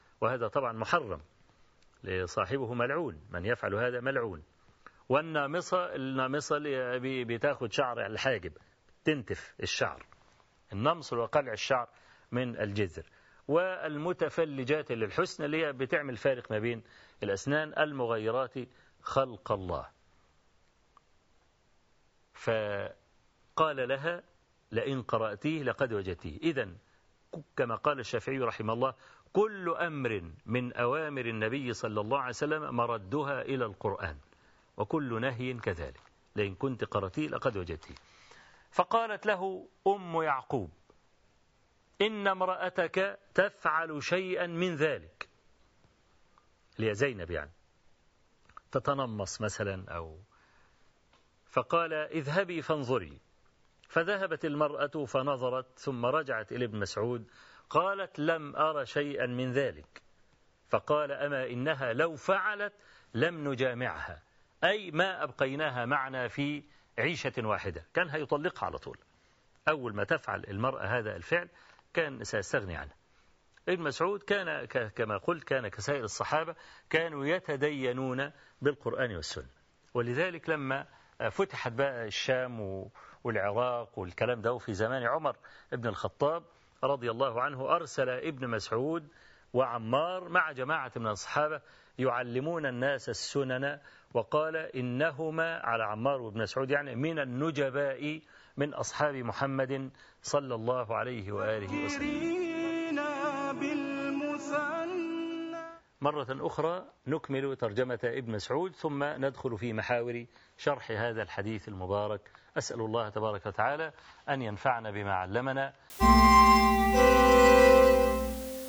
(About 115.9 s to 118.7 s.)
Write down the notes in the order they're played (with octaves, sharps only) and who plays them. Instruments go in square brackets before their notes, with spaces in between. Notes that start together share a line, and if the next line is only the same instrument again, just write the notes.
[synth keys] B1 A3 A#3 [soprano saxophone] G4 [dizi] C6
[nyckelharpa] C4 C5 [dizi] B4